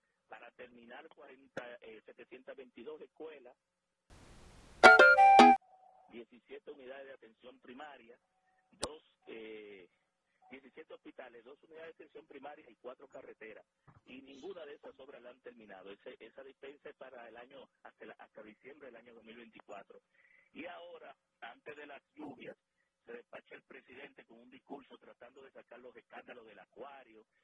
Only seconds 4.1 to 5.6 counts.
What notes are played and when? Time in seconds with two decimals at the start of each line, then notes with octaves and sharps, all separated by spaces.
4.84 A4 E5 F#5 F6
4.99 C5 D5 F6
5.17 G5
5.39 B3 E4 G#4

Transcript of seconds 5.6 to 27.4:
17 unidades de atención primaria, dos, eh, 17 hospitales, dos unidades de atención primaria y cuatro carreteras. Y ninguna de esas obras la han terminado. esa dispensa es para el año, hasta, hasta diciembre del año 2024. Y ahora, antes de las lluvias, se despacha el presidente con un discurso tratando de sacar los escándalos del acuario,